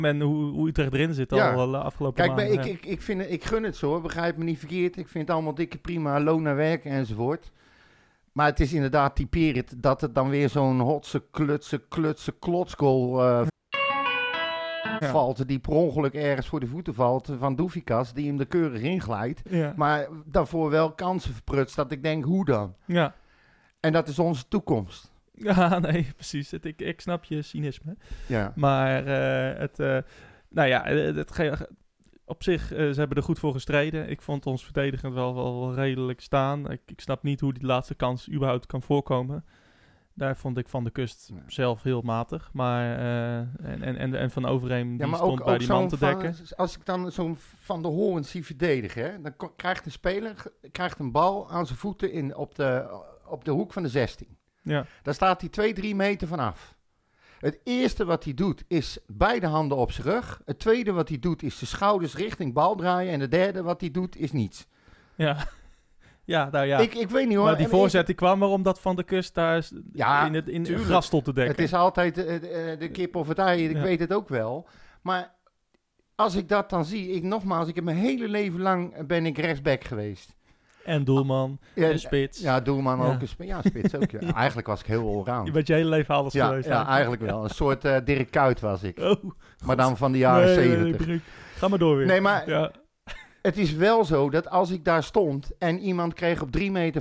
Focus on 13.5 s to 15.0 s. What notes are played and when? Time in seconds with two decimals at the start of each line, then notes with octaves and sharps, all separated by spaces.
13.74 C#5
13.90 C#4
14.06 B4
14.34 E4
14.85 A3